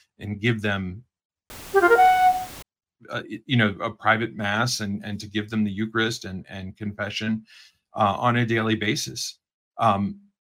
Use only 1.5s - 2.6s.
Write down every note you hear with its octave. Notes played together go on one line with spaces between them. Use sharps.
G4
F4
A#4
F#5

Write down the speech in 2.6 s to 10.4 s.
uh, you know a private mass and and to give them the eucharist and and confession uh, on a daily basis um,